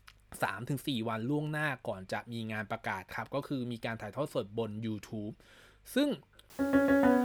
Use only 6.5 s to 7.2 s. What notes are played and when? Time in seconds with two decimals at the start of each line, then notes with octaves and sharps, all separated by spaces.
6.59 C#4
6.73 C#4
6.88 C#4
7.03 B3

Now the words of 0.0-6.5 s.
3-4 วันล่วงหน้าก่อนจะมีงานประกาศครับ ก็คือมีการถ่ายทอดสดบน YouTube ซึ่ง